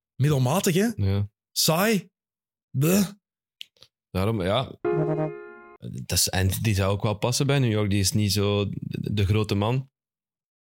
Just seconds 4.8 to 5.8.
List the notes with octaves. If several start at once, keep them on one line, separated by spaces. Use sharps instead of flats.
F4 G#4
F3
D#3
D#3
D#3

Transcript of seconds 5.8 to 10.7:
Dat is, en die zou ook wel passen bij New York. Die is niet zo de, de grote man.